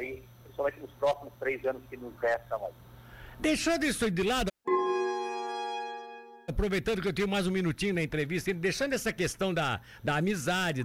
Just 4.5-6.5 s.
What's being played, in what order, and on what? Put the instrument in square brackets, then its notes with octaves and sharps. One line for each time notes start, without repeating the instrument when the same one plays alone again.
[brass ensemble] A#3 G4 G#5 [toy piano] F#4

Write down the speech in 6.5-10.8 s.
aproveitando que eu tenho mais um minutinho na entrevista, deixando essa questão da, da amizade,